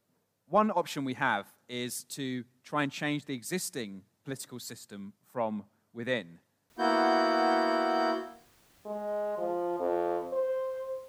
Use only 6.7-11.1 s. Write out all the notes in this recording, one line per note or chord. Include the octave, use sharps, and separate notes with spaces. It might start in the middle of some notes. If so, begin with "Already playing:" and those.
A#3 B3 E4 F#4 G6
G#3
F3
F2
C5